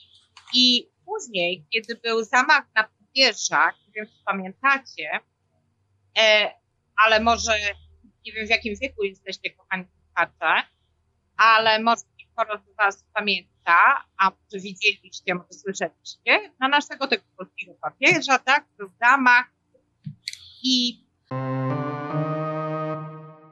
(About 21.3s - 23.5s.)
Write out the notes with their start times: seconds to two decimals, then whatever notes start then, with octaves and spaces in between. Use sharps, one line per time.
21.31 C3
21.70 D3
22.10 D#3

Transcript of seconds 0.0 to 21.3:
I później, kiedy był zamach na Papieża, nie wiem, czy pamiętacie, e, ale może, nie wiem w jakim wieku jesteście, kochani słuchacze, ale może sporo z Was pamięta, a może widzieliście, może słyszeliście, na naszego tego polskiego papieża, tak, był w zamach i